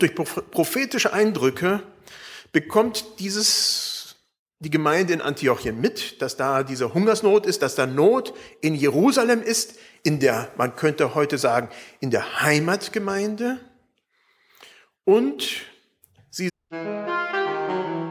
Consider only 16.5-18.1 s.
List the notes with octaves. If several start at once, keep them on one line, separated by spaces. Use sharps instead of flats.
E3
G#3
F4
G4
D#3
F#3
E3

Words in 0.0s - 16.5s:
durch prophetische Eindrücke bekommt dieses, die Gemeinde in Antiochien mit, dass da diese Hungersnot ist, dass da Not in Jerusalem ist, in der, man könnte heute sagen, in der Heimatgemeinde. Und sie